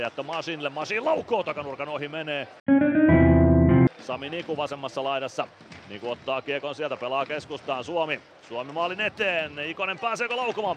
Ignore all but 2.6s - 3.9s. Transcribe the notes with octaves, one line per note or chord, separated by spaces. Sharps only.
C#4
D4
D#4
E2 C3 F3 E4
C3 F3